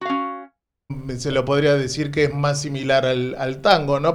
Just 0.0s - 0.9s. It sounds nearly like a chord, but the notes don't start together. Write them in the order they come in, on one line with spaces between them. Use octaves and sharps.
F#4 F5 C#4